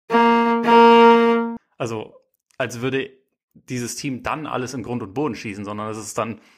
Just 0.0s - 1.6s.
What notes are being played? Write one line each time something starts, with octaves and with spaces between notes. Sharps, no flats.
A#3
A#3 A#4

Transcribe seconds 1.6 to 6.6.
also als würde dieses Team dann alles in Grund und Boden schießen, sondern es ist dann